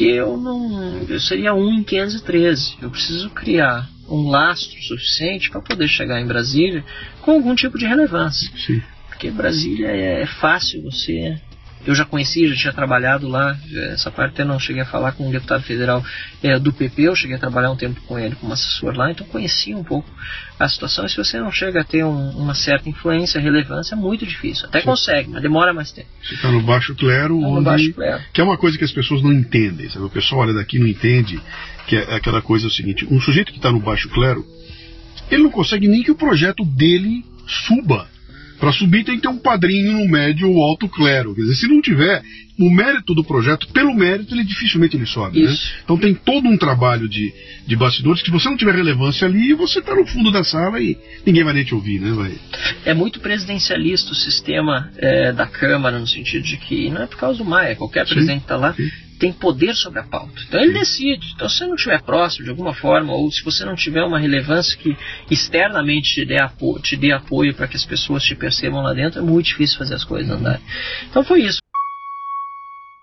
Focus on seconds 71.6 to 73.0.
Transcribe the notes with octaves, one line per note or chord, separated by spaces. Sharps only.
C#6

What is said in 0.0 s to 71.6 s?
eu não. Eu seria um em 513. Eu preciso criar um lastro suficiente para poder chegar em Brasília com algum tipo de relevância. Sim. Porque Brasília é fácil você eu já conhecia, já tinha trabalhado lá, essa parte eu não cheguei a falar com um deputado federal é, do PP, eu cheguei a trabalhar um tempo com ele como assessor lá, então conhecia um pouco a situação. E se você não chega a ter um, uma certa influência, relevância, é muito difícil. Até Sim. consegue, mas demora mais tempo. Você está no baixo clero, tá onde... baixo clero. que é uma coisa que as pessoas não entendem. Sabe? O pessoal olha daqui não entende que é aquela coisa o seguinte: um sujeito que está no baixo clero, ele não consegue nem que o projeto dele suba para subir tem que ter um padrinho no médio ou alto clero. Quer dizer, se não tiver o mérito do projeto, pelo mérito, ele dificilmente ele sobe. Né? Então tem todo um trabalho de, de bastidores que se você não tiver relevância ali, você está no fundo da sala e ninguém vai nem te ouvir, né? Vai. É muito presidencialista o sistema é, da Câmara, no sentido de que não é por causa do Maia, qualquer presidente está lá. Sim tem poder sobre a pauta. Então ele decide. Então se você não estiver próximo de alguma forma, ou se você não tiver uma relevância que externamente te dê, apo te dê apoio para que as pessoas te percebam lá dentro, é muito difícil fazer as coisas andarem. Então foi isso,